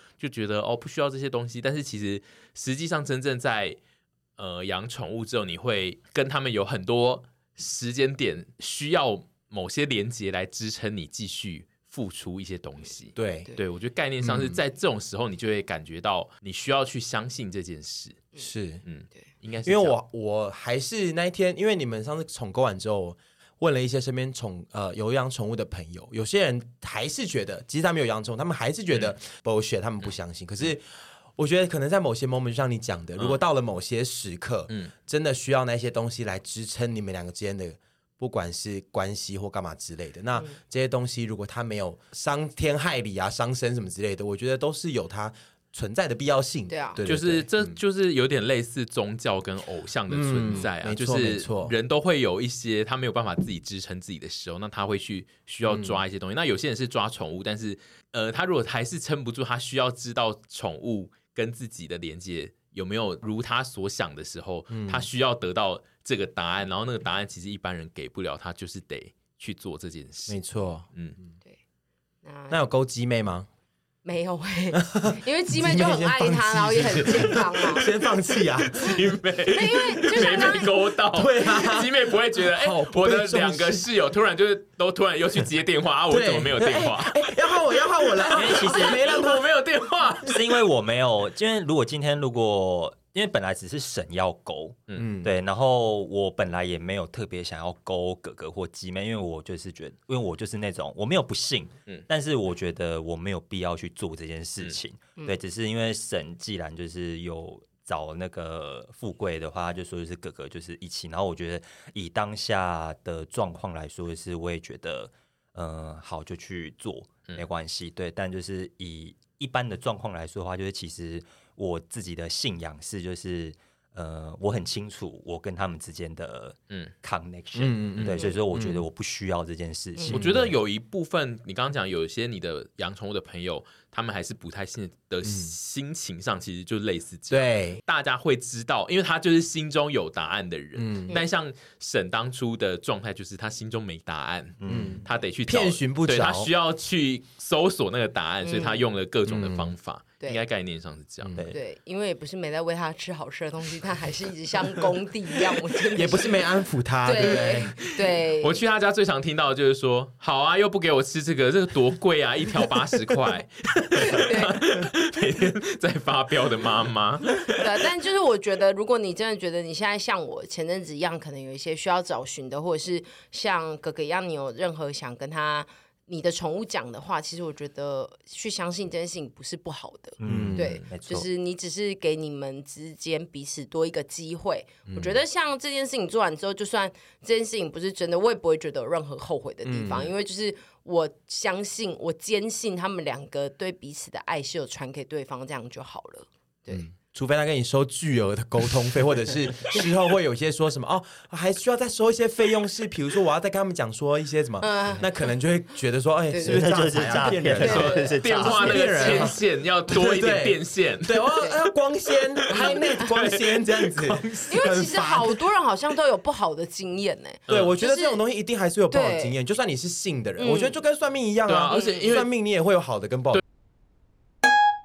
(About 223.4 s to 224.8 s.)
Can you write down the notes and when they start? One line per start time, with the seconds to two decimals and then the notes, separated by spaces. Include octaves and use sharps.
224.44 G#5